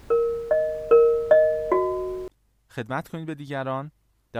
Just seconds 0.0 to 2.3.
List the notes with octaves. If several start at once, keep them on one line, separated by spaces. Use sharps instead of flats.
A#4
D#5
A#4
D#5
F#4